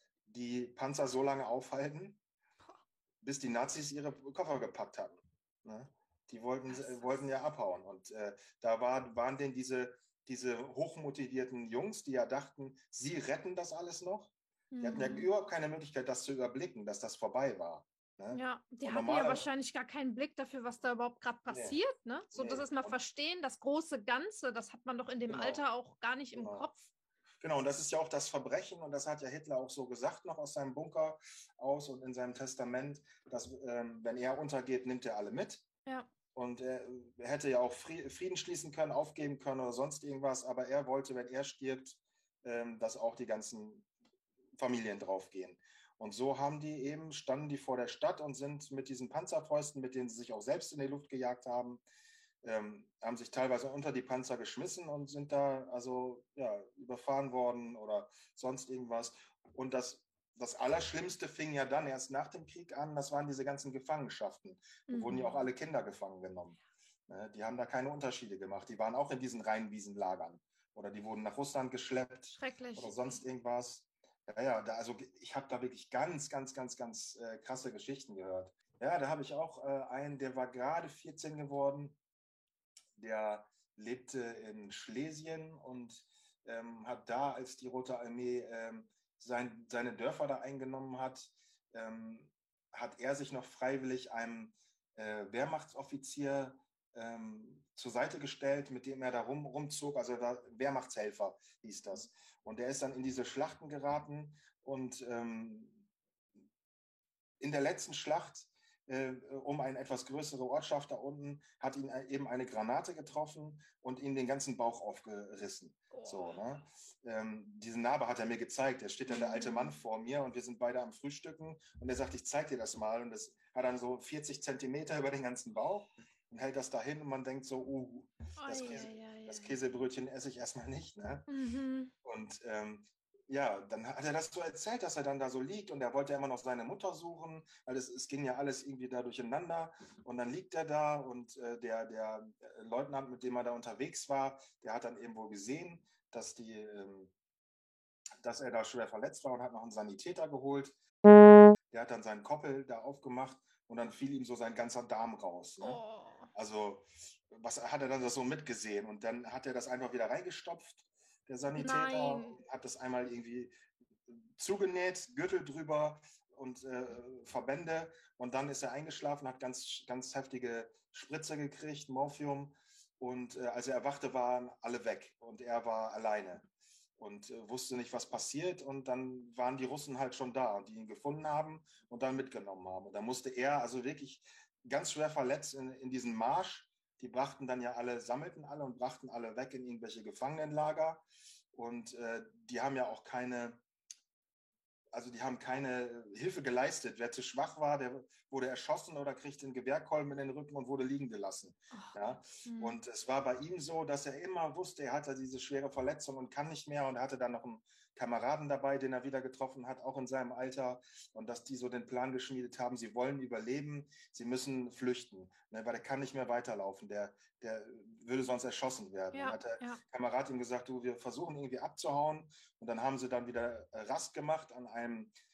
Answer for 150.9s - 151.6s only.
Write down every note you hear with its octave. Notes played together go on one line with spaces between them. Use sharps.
G#3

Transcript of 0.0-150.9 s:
die Panzer so lange aufhalten, bis die Nazis ihre Koffer gepackt hatten. Ne? Die wollten, äh, wollten ja abhauen. Und äh, da war, waren denn diese, diese hochmotivierten Jungs, die ja dachten, sie retten das alles noch. Die hatten ja mhm. überhaupt keine Möglichkeit, das zu überblicken, dass das vorbei war. Ne? Ja, die hatten ja wahrscheinlich gar keinen Blick dafür, was da überhaupt gerade passiert. Nee. Ne? So, nee. das ist mal verstehen, das große Ganze, das hat man doch in dem genau. Alter auch gar nicht im genau. Kopf. Genau, und das ist ja auch das Verbrechen, und das hat ja Hitler auch so gesagt, noch aus seinem Bunker aus und in seinem Testament, dass ähm, wenn er untergeht, nimmt er alle mit. Ja. Und er, er hätte ja auch Frieden schließen können, aufgeben können oder sonst irgendwas, aber er wollte, wenn er stirbt, ähm, dass auch die ganzen Familien draufgehen. Und so haben die eben, standen die vor der Stadt und sind mit diesen Panzerfäusten, mit denen sie sich auch selbst in die Luft gejagt haben, ähm, haben sich teilweise unter die Panzer geschmissen und sind da also ja, überfahren worden oder sonst irgendwas. Und das, das Allerschlimmste fing ja dann erst nach dem Krieg an, das waren diese ganzen Gefangenschaften. Da mhm. wurden ja auch alle Kinder gefangen genommen. Ne, die haben da keine Unterschiede gemacht. Die waren auch in diesen Rheinwiesenlagern. Oder die wurden nach Russland geschleppt. Schrecklich. Oder sonst irgendwas. Ja, ja, da, also ich habe da wirklich ganz, ganz, ganz, ganz äh, krasse Geschichten gehört. Ja, da habe ich auch äh, einen, der war gerade 14 geworden, der lebte in Schlesien und ähm, hat da, als die Rote Armee ähm, sein, seine Dörfer da eingenommen hat, ähm, hat er sich noch freiwillig einem äh, Wehrmachtsoffizier ähm, zur Seite gestellt, mit dem er da rum, rumzog. Also da, Wehrmachtshelfer hieß das. Und der ist dann in diese Schlachten geraten und ähm, in der letzten Schlacht äh, um eine etwas größere Ortschaft da unten, hat ihn eben eine Granate getroffen und ihm den ganzen Bauch aufgerissen. Oh. So, ne? ähm, diese Narbe hat er mir gezeigt. Da steht dann der alte Mann vor mir und wir sind beide am Frühstücken und er sagt, ich zeig dir das mal. Und das hat dann so 40 Zentimeter über den ganzen Bauch und hält das dahin und man denkt so, uh, das, Käse, das Käsebrötchen esse ich erstmal nicht. Ne? Mhm. Und ähm, ja, dann hat er das so erzählt, dass er dann da so liegt und er wollte immer noch seine Mutter suchen, weil es, es ging ja alles irgendwie da durcheinander und dann liegt er da und äh, der, der äh, Leutnant, mit dem er da unterwegs war, der hat dann eben wohl gesehen, dass die, ähm, dass er da schwer verletzt war und hat noch einen Sanitäter geholt,